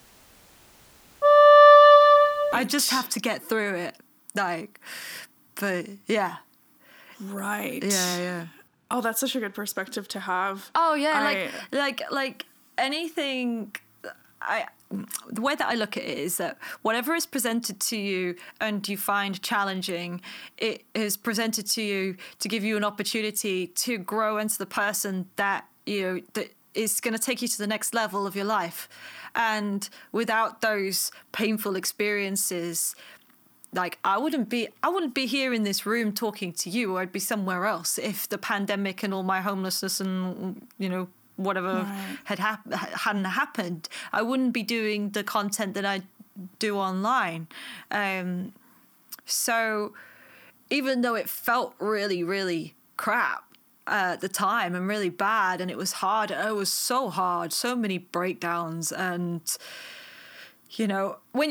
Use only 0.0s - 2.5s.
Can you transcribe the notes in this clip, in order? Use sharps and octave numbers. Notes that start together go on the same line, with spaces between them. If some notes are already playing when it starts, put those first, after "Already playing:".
D5